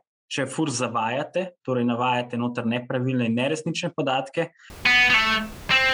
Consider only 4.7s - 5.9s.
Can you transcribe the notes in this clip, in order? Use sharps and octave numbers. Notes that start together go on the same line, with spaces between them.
B3
B3
A3
C4